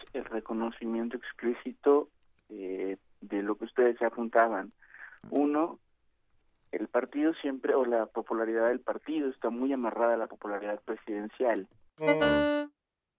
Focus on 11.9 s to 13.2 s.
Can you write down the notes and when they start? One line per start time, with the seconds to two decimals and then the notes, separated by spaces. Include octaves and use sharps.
11.99 D#3
12.06 D4
12.20 D2 D4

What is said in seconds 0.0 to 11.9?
el reconocimiento explícito eh, de lo que ustedes apuntaban. Uno, el partido siempre, o la popularidad del partido está muy amarrada a la popularidad presidencial.